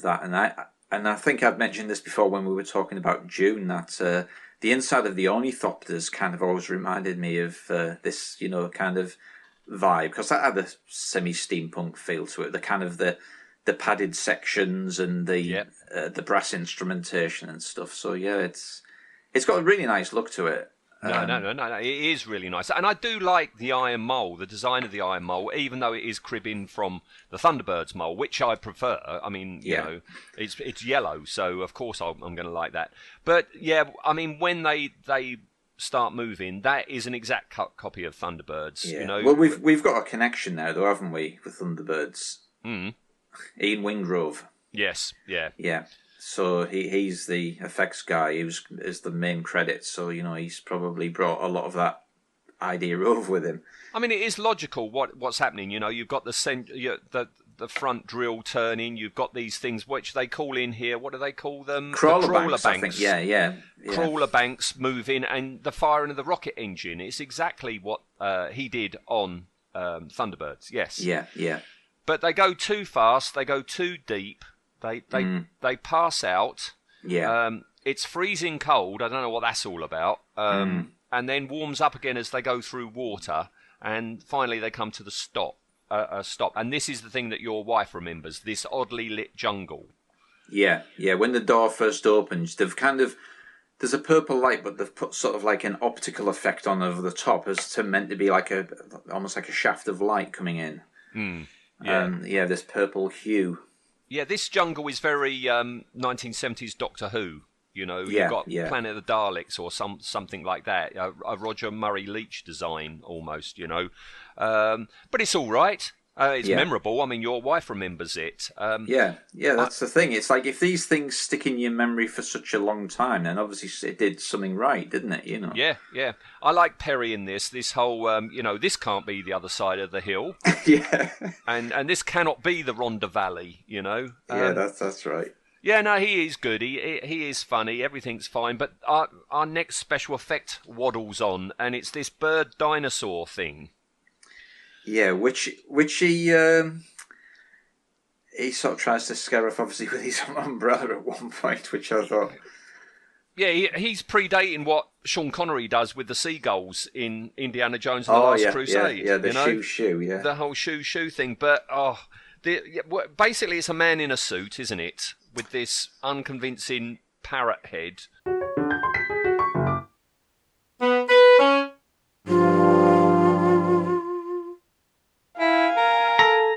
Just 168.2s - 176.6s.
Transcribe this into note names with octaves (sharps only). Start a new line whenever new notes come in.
F#4
C#5
D3
G6
C6
B6
G#4
F#4
C#6
F#1
D6
B3
B4
C#4
G2 F3 F4
E4 F5 G#5
A#4
A4 A#5